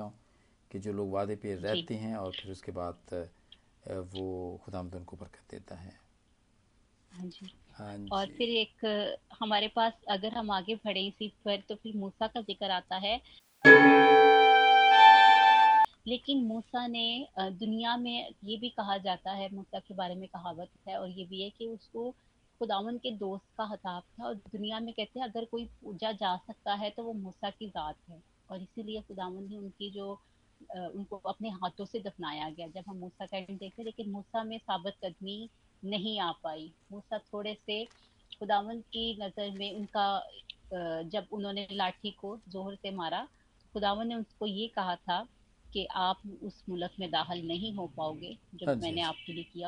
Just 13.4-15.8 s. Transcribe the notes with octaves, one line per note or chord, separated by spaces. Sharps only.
C#4 A4 B4 G5
A5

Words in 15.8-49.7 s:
लेकिन मूसा ने दुनिया में ये भी कहा जाता है मूसा के बारे में कहावत है और ये भी है कि उसको खुदावन के दोस्त का हताब था और दुनिया में कहते हैं, अगर कोई पूजा जा सकता है तो वो मूसा की जात है। और इसीलिए खुदावन ने उनकी जो उनको अपने हाथों से दफनाया गया। जब हम मूसा का एंड देखते लेकिन मूसा में साबित कदमी नहीं आ पाई। मूसा थोड़े से खुदावन की नज़र में उनका जब उन्होंने लाठी को जोहर से मारा, खुदावन ने उसको ये कहा था कि आप उस मुल्क में दाखिल नहीं हो पाओगे जो हाँ मैंने आपके लिए किया।